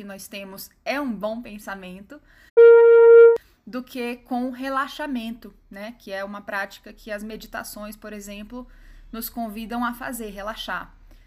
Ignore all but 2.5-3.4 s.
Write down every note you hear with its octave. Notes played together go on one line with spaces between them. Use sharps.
A#4